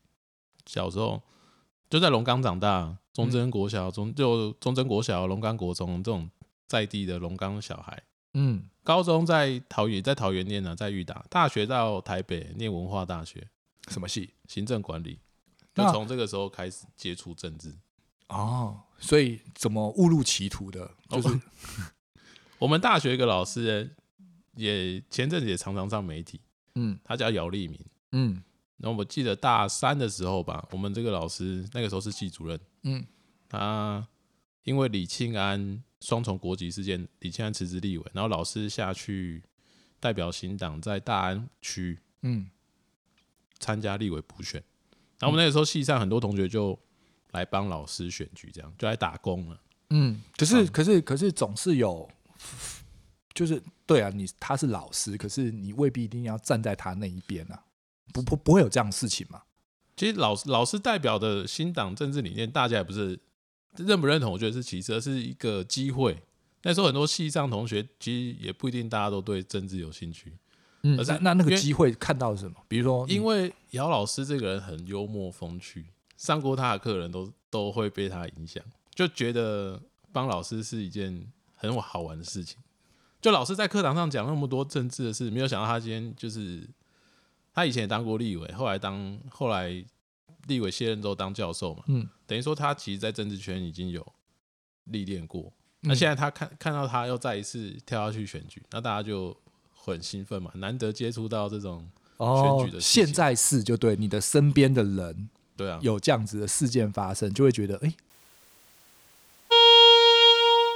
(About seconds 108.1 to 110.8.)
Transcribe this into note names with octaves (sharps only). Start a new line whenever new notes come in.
A#4